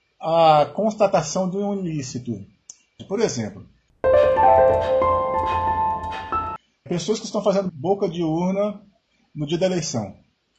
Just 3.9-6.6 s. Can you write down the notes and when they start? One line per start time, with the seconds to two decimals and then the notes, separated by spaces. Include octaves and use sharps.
4.04 C5
4.13 D5
4.23 C5
4.36 A5
4.43 G5
4.48 E5
4.58 C5
4.70 C5
5.02 C6
5.34 A5
5.43 C6
5.52 A5
5.67 A5
6.32 E6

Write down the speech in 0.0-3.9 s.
a constatação de um ilícito. Por exemplo,